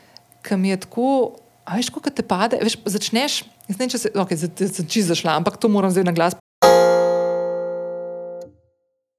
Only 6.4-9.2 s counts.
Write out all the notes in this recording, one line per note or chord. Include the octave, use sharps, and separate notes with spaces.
F3 A#3 G#4